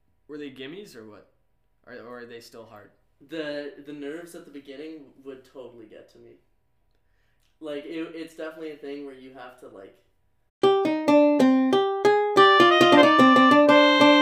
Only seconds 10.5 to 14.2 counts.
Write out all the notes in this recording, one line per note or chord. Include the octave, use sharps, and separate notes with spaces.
G4
D#4
D4
C4
G4
G#4
G4 D5
F4
D#5
F4
D4 C5
D#4 D5
C4
C4
D4
D4 C5
D4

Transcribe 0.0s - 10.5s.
were they gimmies or what? Or, or are they still hard? The the nerves at the beginning would totally get to me. Like it, it's definitely a thing where you have to like,